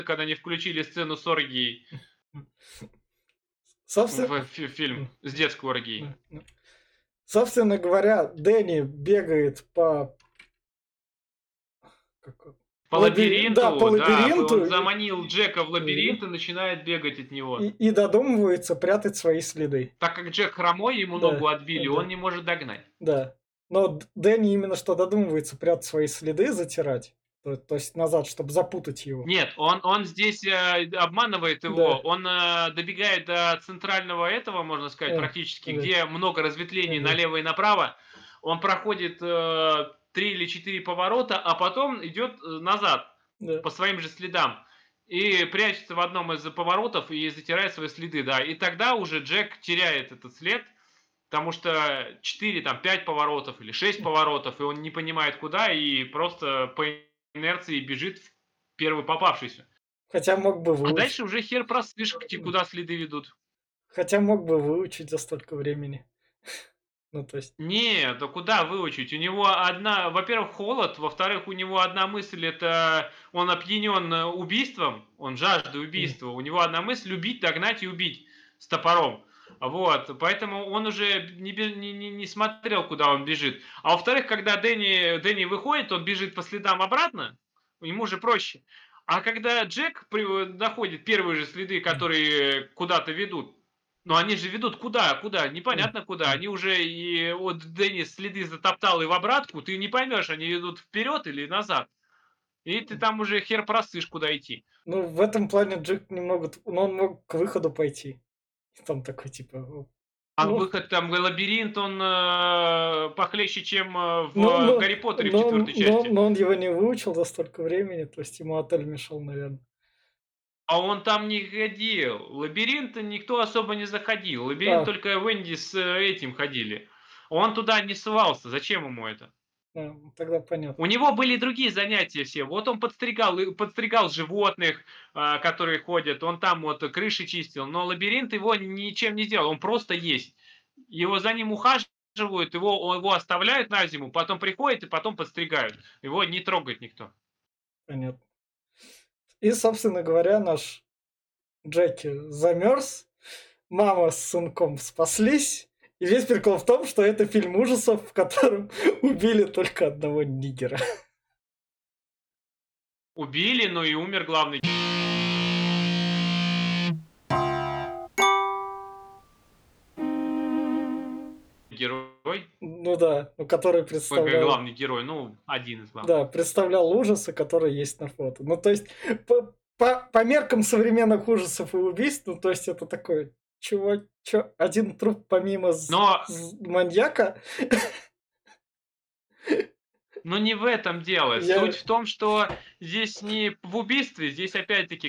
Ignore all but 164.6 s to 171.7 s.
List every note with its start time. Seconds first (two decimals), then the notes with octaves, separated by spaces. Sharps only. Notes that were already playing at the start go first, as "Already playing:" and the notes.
164.64 F3 A#4
167.30 C#2 F4 E5 F#5 G5 C6 D#6
168.18 G4 A#5 B5 D6 C#7
169.98 C4 D#4